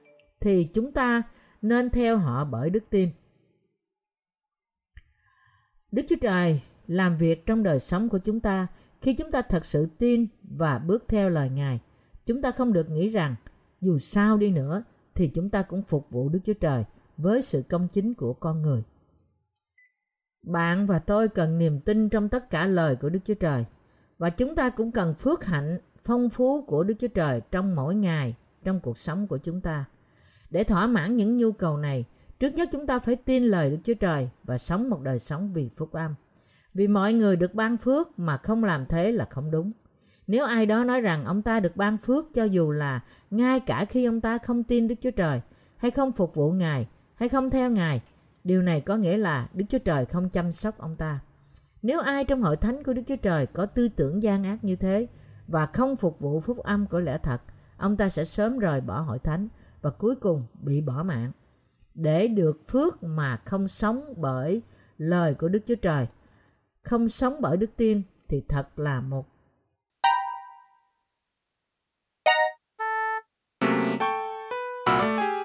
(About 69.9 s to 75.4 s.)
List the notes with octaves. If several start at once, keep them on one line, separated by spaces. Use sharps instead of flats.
G5 A#5 B5
D#5 F#5 A#5 A#6
A4
C3 F#3 A3 A#3 C#4
A4 G5 C#6 G6
B4
C2 A#2 F#4 B5 E6 F6
A3 D5
G4 G#4 G#5